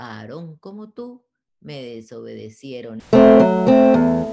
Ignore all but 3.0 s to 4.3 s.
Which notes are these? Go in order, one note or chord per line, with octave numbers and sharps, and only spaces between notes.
A3 C4
F#3
A3 C4
E2